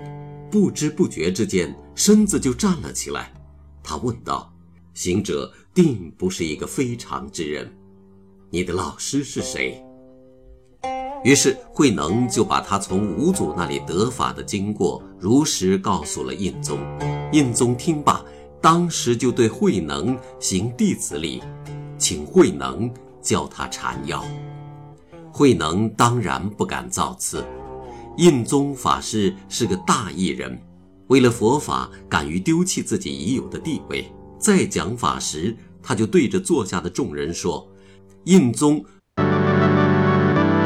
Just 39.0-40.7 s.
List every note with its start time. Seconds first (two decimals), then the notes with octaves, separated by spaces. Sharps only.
39.17 G2 D3 F#3 A3 E5
39.32 D5
39.47 D5
39.61 E5
39.77 D5
40.07 C#5
40.36 G2 E3 A3 D4 D5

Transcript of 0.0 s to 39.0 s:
不知不觉之间，身子就站了起来。他问道：“行者定不是一个非常之人，你的老师是谁？”于是慧能就把他从五祖那里得法的经过如实告诉了印宗。印宗听罢，当时就对慧能行弟子礼，请慧能教他禅药。慧能当然不敢造次，印宗法师是个大义人，为了佛法敢于丢弃自己已有的地位。在讲法时，他就对着坐下的众人说：“印宗